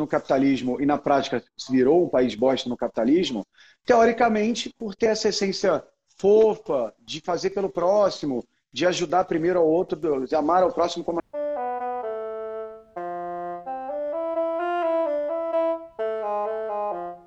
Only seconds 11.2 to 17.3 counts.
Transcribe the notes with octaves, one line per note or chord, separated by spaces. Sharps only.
D4
B3
B3
A3
F3
C4
D4
E4
E4
F4
E4
D4
E4
E4
A3
G#3
A3
G#3
F3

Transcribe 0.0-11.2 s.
no capitalismo e na prática se virou um país bosta no capitalismo, teoricamente, por ter essa essência fofa de fazer pelo próximo, de ajudar primeiro ao outro, de amar ao próximo como